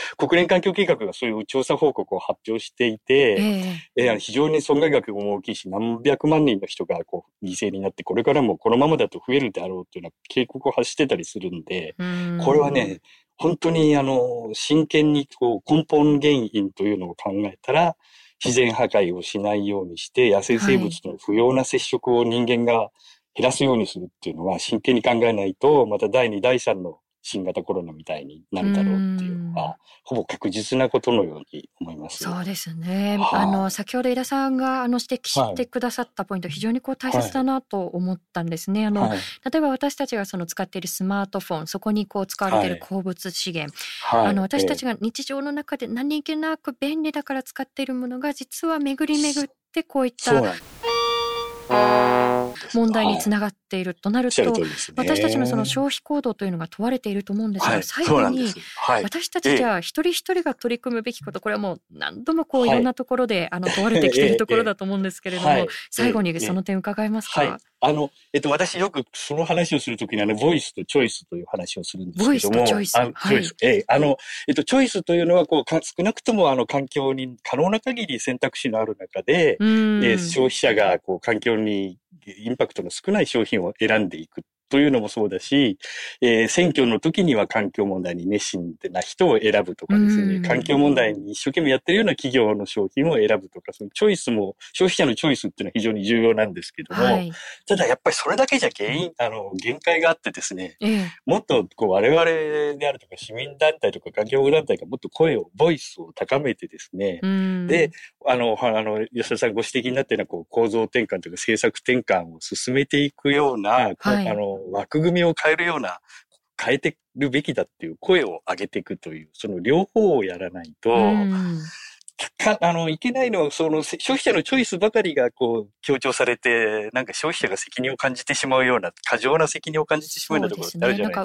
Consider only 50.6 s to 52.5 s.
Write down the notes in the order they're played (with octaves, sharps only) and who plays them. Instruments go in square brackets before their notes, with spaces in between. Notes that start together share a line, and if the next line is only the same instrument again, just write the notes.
[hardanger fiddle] A#4 D6
[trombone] B2 [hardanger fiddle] G#3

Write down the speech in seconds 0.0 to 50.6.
国連環境計画がそういう調査報告を発表していて、えー、えー、非常に損害額も大きいし、何百万人の人がこう犠牲になって、これからもこのままだと増えるであろうというような警告を発してたりするんで、これはね、本当にあの、真剣にこう根本原因というのを考えたら、自然破壊をしないようにして、野生生物との不要な接触を人間が 減らすようにするっていうのは真剣に考えないと、また第2、第3の新型コロナみたいになるだろうっていうのは、ほぼ確実なことのように思います。そうですね。はあ、あの、先ほど井田さんがあの指摘してくださったポイント、はい、非常にこう大切だなと思ったんですね。あの、はい、例えば私たちがその使っているスマートフォン、そこにこう使われている鉱物資源、あの、私たちが日常の中で何気なく便利だから使っているものが、実は巡り巡って、こういった